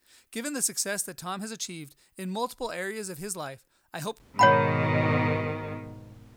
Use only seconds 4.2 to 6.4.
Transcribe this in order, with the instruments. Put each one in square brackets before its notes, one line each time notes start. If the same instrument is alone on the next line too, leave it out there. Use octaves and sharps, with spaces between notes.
[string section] G#2 B2 D#3 [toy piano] C#5 F#5 B5